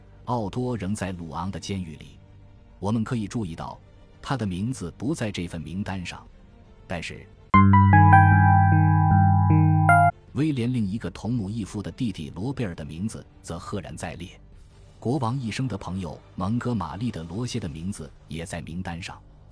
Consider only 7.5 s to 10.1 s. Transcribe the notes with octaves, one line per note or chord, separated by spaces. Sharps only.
G2 C6
B5
D#3 G#5
G5
G2
D#3
G2
D#3
F5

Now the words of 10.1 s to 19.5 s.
威廉另一个同母异父的弟弟罗贝尔的名字则赫然在列。国王一生的朋友蒙哥马利的罗歇的名字也在名单上。